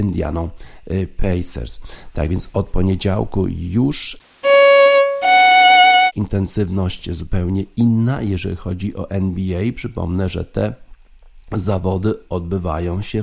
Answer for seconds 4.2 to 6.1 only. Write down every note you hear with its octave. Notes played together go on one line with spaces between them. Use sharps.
C#5
F#5